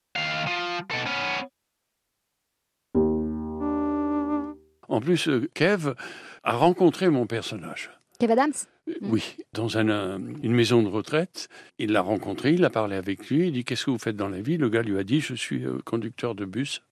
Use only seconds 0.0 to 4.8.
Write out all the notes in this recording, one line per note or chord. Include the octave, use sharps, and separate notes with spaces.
D#3 F5
F3
B2 A4
B3 C#4
D#2
D4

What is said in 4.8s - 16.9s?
En plus, euh, Kev a rencontré mon personnage. Kev Adams Euh, Oui, dans un, euh, une maison de retraite. Il l'a rencontré, il a parlé avec lui, il dit Qu'est-ce que vous faites dans la vie? Le gars lui a dit Je suis euh, conducteur de bus.